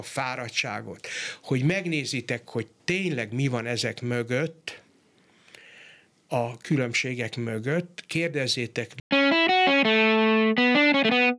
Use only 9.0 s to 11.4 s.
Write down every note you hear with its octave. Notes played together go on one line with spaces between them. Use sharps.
C#4
E4
F#4
C#4
A3
B3
D4
C#4
A3
B3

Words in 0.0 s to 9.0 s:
fáradtságot, hogy megnézitek, hogy tényleg mi van ezek mögött, a különbségek mögött, kérdezzétek